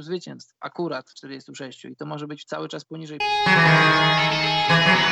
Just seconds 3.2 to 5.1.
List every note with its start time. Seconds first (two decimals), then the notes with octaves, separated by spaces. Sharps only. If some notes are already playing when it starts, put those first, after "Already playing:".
Already playing: G#4
3.46 F#3
3.56 E3
3.66 D#3 G#4
3.91 G#4
4.17 A4
4.32 A4
4.44 G#4
4.69 E3 G#4
4.86 F#3
4.95 B3